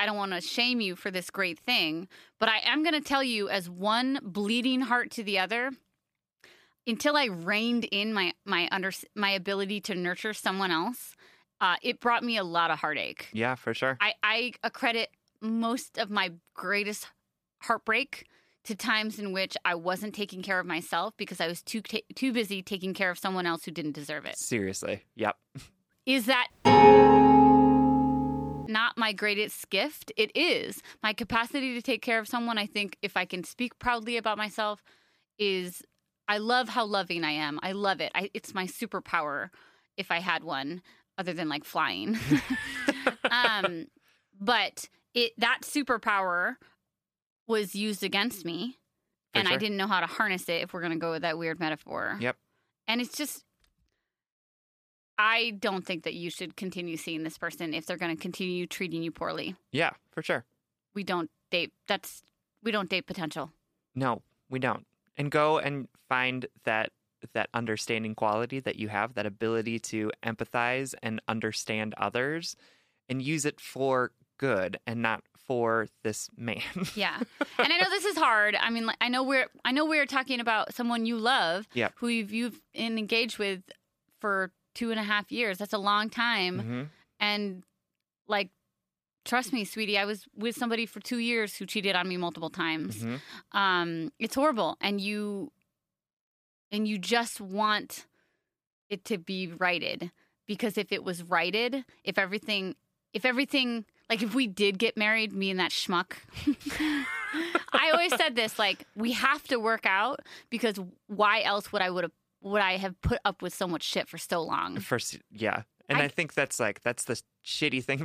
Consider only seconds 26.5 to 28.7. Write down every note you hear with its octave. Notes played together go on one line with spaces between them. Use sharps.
D2 C4 G#4 A4 G#5 A#5